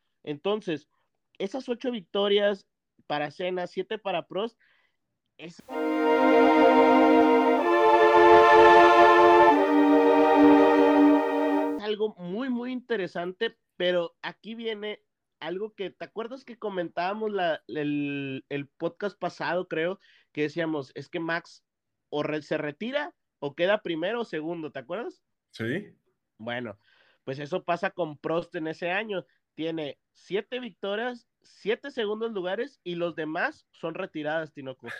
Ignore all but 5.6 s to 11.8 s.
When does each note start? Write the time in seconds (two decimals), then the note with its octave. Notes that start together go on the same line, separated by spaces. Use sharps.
5.73 C4 D#4 A#4 F5
7.66 F4 A4 D5 A5
9.61 D4 G4 A#4 D#5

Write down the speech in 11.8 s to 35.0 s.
algo muy, muy interesante, pero aquí viene algo que, ¿te acuerdas que comentábamos la, el, el podcast pasado, creo, que decíamos, es que Max o se retira o queda primero o segundo, ¿te acuerdas? Sí. Bueno, pues eso pasa con Prost en ese año. Tiene siete victorias, siete segundos lugares y los demás son retiradas, Tinoco.